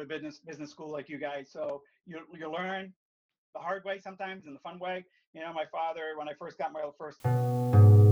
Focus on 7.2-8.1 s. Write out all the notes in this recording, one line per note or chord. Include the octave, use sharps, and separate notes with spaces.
B2
G#2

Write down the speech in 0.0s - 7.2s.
business business school like you guys, so you you learn the hard way sometimes and the fun way. You know, my father, when I first got my first